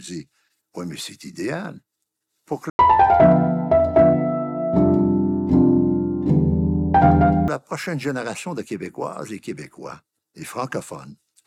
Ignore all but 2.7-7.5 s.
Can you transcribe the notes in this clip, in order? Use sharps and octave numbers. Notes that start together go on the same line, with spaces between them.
B5
A5
G5
F5
D3 F3 B3 E5
E5
D3 F3 B3 E5
F2 C3 G3 D4 F4
F2 C3 G3 D4 F4
E2 D3 G3 D4
G5
E2 D3 G3 D4 F5
F5